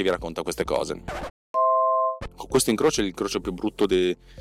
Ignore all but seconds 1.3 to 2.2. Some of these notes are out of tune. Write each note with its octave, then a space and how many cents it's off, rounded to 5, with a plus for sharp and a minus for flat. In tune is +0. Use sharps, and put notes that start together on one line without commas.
C5 +0 E5 -20 C6 +0